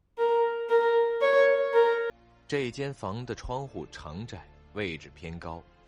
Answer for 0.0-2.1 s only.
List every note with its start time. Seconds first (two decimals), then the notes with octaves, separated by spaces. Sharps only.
0.18 A#4
0.69 A#4
1.21 C#5
1.74 A#4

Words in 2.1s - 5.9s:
这间房的窗户长窄，位置偏高，